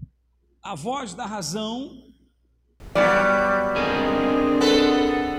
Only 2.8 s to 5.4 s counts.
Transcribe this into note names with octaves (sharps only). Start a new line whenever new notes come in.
F#3 G3 B3 D5
D3 C4 D4 G#4 A#4 D#5
B3 A4 B4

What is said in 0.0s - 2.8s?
a voz da razão